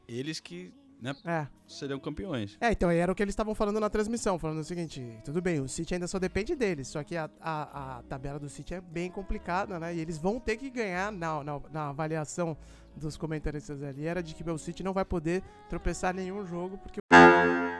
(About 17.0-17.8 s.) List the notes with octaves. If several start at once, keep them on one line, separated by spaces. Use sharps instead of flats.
F2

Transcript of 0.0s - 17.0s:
eles que né? É. Seriam campeões. É, então era o que eles estavam falando na transmissão, falando o seguinte, tudo bem, o City ainda só depende deles, só que a, a, a tabela do City é bem complicada, né? E eles vão ter que ganhar na, na, na avaliação dos comentaristas ali, era de que o City não vai poder tropeçar nenhum jogo, porque